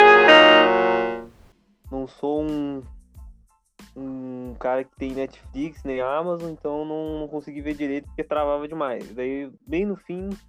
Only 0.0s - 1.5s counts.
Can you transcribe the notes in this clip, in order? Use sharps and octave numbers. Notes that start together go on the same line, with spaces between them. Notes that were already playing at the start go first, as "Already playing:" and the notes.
Already playing: A#2 F#3 G#4
A#3 D#4